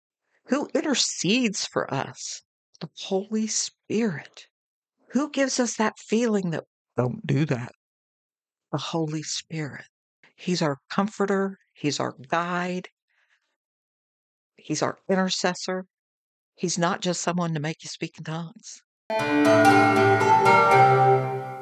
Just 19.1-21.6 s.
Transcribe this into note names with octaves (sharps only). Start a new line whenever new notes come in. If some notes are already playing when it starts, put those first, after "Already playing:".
Already playing: A3
D3
A2 E4
G4
G3 F4
A2 G4
E3 A4
G3 A#4
C3 G5